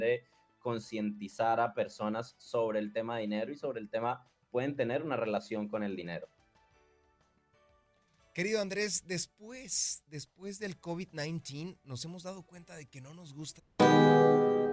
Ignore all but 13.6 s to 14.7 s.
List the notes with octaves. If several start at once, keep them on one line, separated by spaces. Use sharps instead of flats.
B2 D#3 G#3 B3 G4